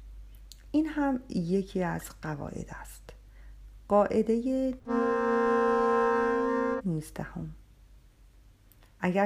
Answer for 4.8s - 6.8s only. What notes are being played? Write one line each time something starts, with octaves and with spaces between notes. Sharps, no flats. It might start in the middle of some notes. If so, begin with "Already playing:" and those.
A#3 C4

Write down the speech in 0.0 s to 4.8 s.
این هم یکی از قواعد است. قاعده